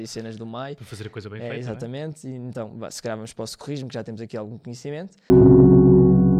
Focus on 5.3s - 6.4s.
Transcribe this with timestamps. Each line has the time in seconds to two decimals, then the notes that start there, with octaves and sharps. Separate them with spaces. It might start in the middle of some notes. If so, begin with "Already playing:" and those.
Already playing: C#2 C3 F#3 F#4
5.40 C#2
5.62 F#3
5.85 F#3
6.08 F#3